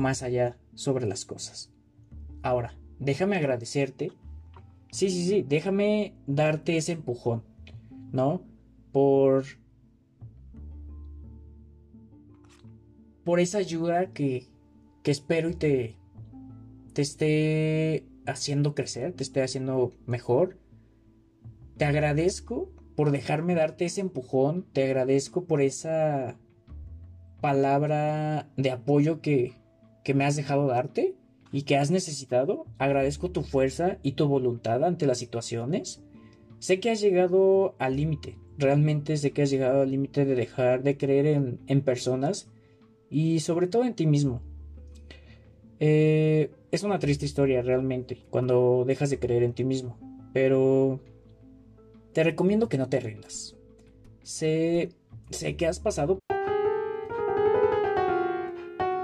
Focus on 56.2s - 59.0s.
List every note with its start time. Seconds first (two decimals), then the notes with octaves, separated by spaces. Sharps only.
56.30 G4
56.47 G#4
56.65 A4
57.10 A#4
57.18 G#4
57.28 G4
57.37 G#4
57.45 A4
57.54 B4
57.63 A4
57.72 G#4
57.84 G4
57.97 F#4
58.08 F4
58.80 F#4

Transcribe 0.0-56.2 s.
más allá sobre las cosas. Ahora, déjame agradecerte. Sí, sí, sí, déjame darte ese empujón, ¿no? Por... Por esa ayuda que, que espero y te, te esté haciendo crecer, te esté haciendo mejor. Te agradezco por dejarme darte ese empujón, te agradezco por esa palabra de apoyo que, que me has dejado darte y que has necesitado. Agradezco tu fuerza y tu voluntad ante las situaciones. Sé que has llegado al límite, realmente sé que has llegado al límite de dejar de creer en, en, personas y sobre todo en ti mismo. Eh, es una triste historia realmente cuando dejas de creer en ti mismo, pero te recomiendo que no te rindas. Sé, sé que has pasado